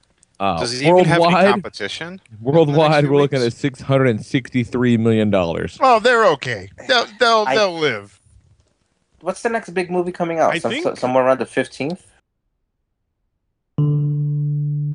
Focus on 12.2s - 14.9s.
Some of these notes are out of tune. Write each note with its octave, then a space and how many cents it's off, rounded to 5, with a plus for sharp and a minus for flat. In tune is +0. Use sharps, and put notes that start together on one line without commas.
D3 +0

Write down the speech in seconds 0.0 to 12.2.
Uh, Does it even have any worldwide, competition? worldwide, we're looking at six hundred and sixty-three million dollars. Oh, they're okay. They'll they'll, I- they'll live. What's the next big movie coming out? I Some, think- somewhere around the fifteenth.